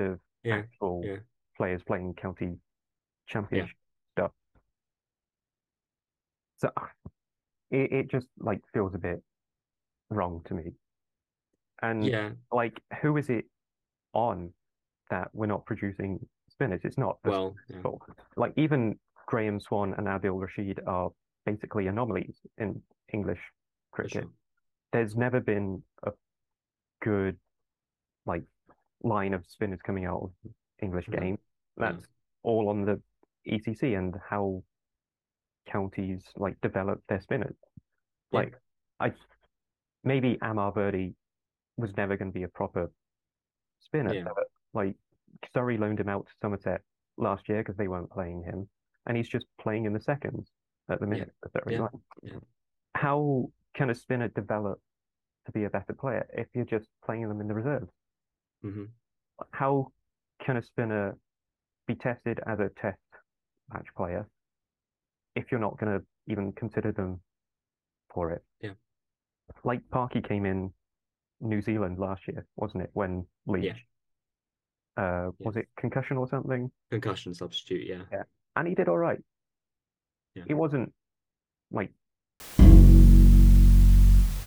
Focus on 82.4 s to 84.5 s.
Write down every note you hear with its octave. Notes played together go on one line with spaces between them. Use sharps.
F#1 E3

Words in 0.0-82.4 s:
of Yeah, actual yeah, players playing county championship stuff. So it, it just like feels a bit wrong to me. And yeah. like, who is it on that we're not producing spinners? It's not Well, yeah. Like even Graeme Swann and Adil Rashid are basically anomalies in English cricket. sure. There's never been a good like line of spinners coming out of English No, game. no. That's all on the ECC and how counties like develop their spinners. Yeah. Like I maybe Amar Virdi was never going to be a proper spinner. Yeah. but, like Surrey loaned him out to Somerset last year because they weren't playing him, and he's just playing in the seconds at the minute Yeah. Yeah. how can a spinner develop to be a better player if you're just playing them in the reserves? hmm How can a spinner be tested as a test match player if you're not going to even consider them for it? Yeah. Like Parky came in New Zealand last year, wasn't it? When Leach, uh, was it concussion or something? Concussion substitute. Yeah, Yeah. And he did all right. Yeah. He wasn't like